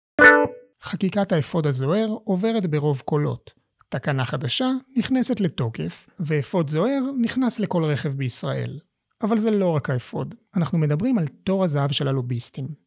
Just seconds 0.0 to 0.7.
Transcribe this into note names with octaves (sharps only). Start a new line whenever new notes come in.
D4 A4 B4